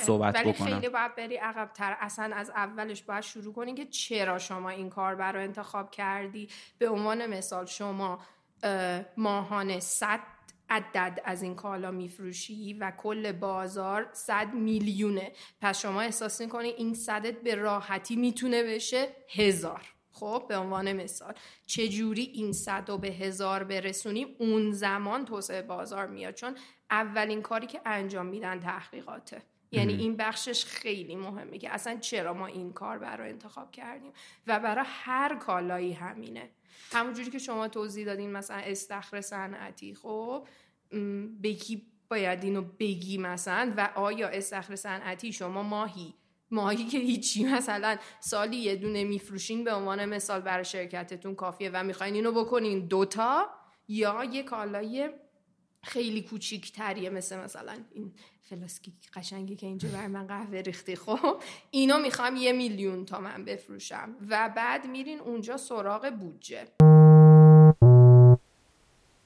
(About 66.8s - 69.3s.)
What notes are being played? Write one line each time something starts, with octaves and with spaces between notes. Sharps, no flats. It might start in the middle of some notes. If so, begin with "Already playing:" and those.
Already playing: D#3
A#2
B2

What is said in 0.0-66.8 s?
صحبت ولی بکنم. خیلی باید بری عقبتر. اصلا از اولش باید شروع کنی که چرا شما این کار رو انتخاب کردی؟ به عنوان مثال شما اه، ماهانه 100 عدد از این کالا میفروشی و کل بازار 100 میلیونه. پس شما احساس می‌کنی این صدت به راحتی می‌تونه بشه؟ هزار. خب به عنوان مثال چجوری این صد رو به هزار برسونیم اون زمان توسعه بازار میاد؟ چون اولین کاری که انجام میدن تحقیقاته. یعنی این بخشش خیلی مهمه که اصلا چرا ما این کار برای انتخاب کردیم و برای هر کالایی همینه. همونجوری که شما توضیح دادین مثلا استخر صنعتی. خب کی باید اینو بگی مثلا؟ و آیا استخر صنعتی شما ماهی ماهی که هیچی مثلا سالی یه دونه میفروشین به عنوان مثال برای شرکتتون کافیه و می‌خواین اینو بکنین دوتا یا یه کالای خیلی کوچیکتریه مثل مثلا این فلاسکی قشنگی که اینجا بر من قهوه ریختی. خب اینو می‌خوام یه میلیون تومن بفروشم و بعد میرین اونجا سراغ بودجه.